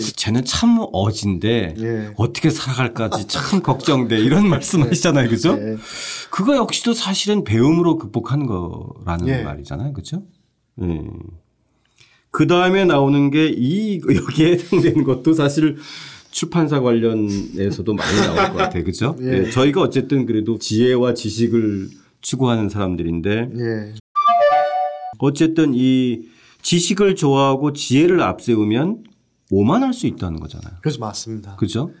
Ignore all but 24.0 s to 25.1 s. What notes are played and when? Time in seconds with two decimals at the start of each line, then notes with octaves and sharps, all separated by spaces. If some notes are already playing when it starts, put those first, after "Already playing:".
24.16 D6
24.28 F5
24.39 D5
24.51 F#5